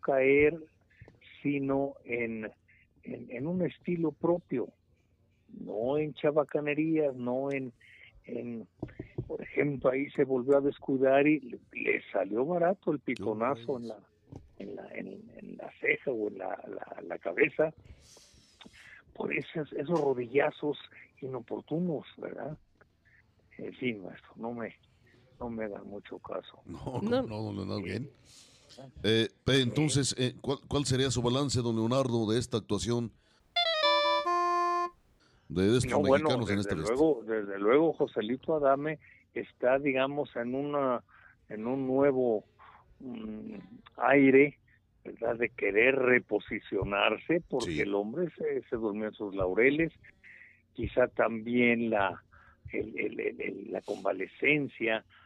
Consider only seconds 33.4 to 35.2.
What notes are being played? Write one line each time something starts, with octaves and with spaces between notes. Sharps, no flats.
F5
E5
D#5
E4 D5
E4
F4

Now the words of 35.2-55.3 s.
de estos mexicanos en esta luego, Desde luego, Joselito Adame está, digamos, en una en un nuevo mm, aire, ¿verdad? De querer reposicionarse, porque el hombre se, se durmió en sus laureles, quizá también la el, la convalecencia